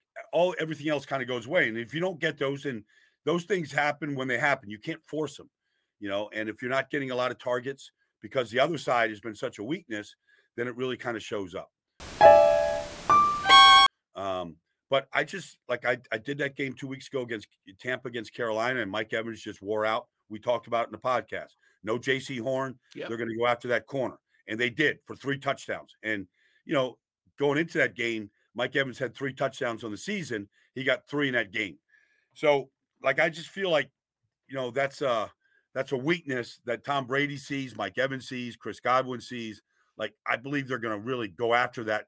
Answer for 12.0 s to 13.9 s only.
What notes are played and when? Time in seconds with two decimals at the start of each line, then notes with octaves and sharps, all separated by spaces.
12.21 D5 E5 G#5
13.10 D6
13.45 G5 C#6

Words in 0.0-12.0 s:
all everything else kind of goes away. And if you don't get those, and those things happen when they happen, you can't force them, you know. And if you're not getting a lot of targets because the other side has been such a weakness, then it really kind of shows up.